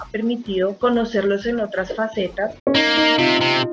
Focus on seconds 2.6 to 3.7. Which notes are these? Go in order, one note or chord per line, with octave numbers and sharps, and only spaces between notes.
C#4
A#3 D#4
D#4
C3 F4
C3